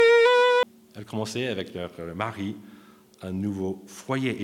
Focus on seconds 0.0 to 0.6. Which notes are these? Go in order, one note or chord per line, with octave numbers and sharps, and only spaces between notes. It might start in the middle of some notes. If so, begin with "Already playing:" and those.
Already playing: A#4
B4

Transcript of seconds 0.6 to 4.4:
elles commençaient avec leur mari un nouveau foyer.